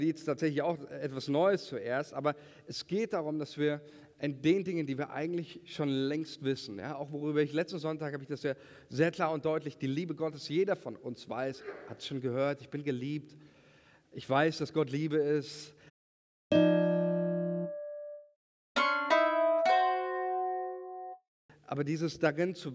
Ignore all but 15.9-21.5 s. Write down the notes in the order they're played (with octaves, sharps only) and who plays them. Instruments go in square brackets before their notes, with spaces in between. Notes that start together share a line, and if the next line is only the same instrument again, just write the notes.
[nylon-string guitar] F3 D#4 [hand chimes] D5
[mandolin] C#4 D4 C6 C#6
D#4 E4 E5
F#4 C5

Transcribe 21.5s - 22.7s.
aber dieses darin zu